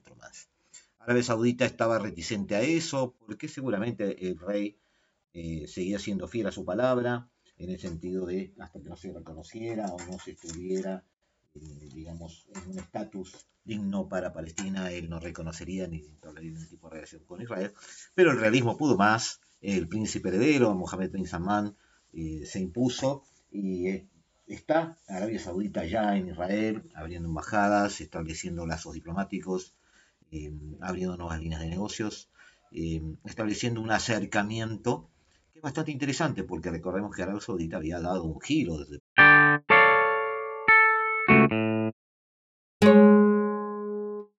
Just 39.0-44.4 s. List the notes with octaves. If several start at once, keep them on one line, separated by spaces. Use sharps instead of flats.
D3 D5 G5
A4 C#5 D5 F5
A4
C#2 C#3 A3 F#4
A2
G#3 C#5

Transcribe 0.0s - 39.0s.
otro más. Arabia Saudita estaba reticente a eso, porque seguramente el rey eh, seguía siendo fiel a su palabra, en el sentido de hasta que no se reconociera o no se estuviera, eh, digamos, en un estatus digno para Palestina, él no reconocería ni toleraría ningún tipo de relación con Israel. Pero el realismo pudo más, el príncipe heredero, Mohammed bin Salman, eh, se impuso y está Arabia Saudita ya en Israel, abriendo embajadas, estableciendo lazos diplomáticos, eh, abriendo nuevas líneas de negocios, eh, estableciendo un acercamiento que es bastante interesante porque recordemos que Arabia Saudita había dado un giro desde el